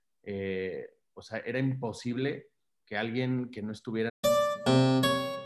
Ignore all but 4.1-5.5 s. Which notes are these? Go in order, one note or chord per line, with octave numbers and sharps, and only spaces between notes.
D5
C3
C#5